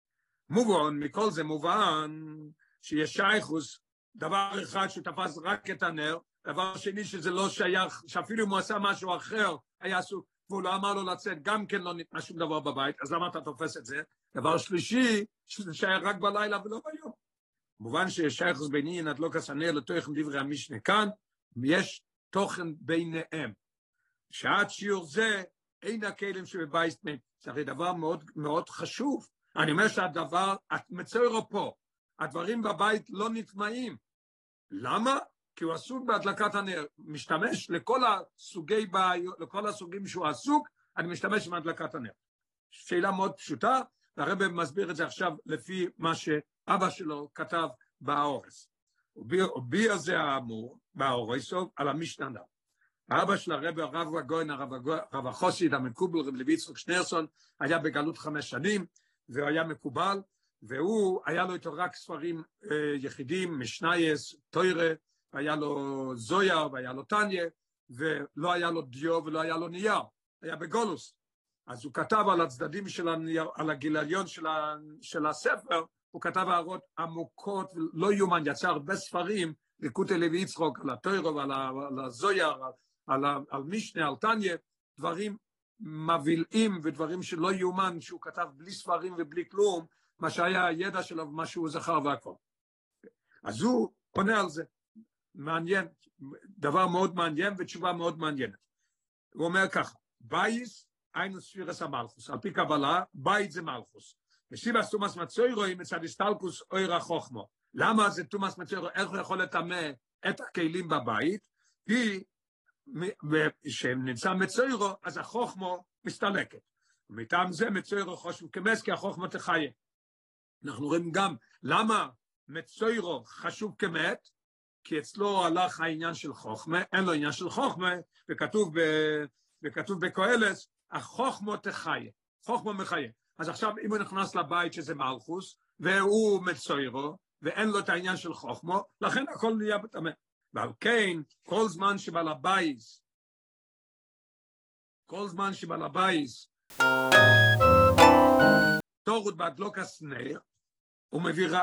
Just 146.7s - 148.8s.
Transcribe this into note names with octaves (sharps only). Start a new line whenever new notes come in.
C3 A#4
A2 F#3 D#5 G#6
E2 G2 C5 E6
E3 C4 D4 B4 A5 B5
D#3 G#3 F#6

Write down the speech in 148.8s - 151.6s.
תורות בהדלוק הסנר, הוא מביא,